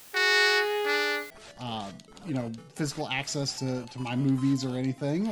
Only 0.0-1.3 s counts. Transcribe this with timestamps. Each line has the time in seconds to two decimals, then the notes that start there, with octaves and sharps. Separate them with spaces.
0.15 F#4 G#4
0.86 D4